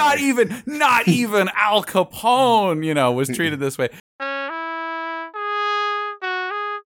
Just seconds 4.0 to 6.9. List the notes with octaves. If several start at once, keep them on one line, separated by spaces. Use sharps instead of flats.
C#4
E4
G#4
F#4
G#4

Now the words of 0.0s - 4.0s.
Not even, not even Al Capone, you know, was treated this way.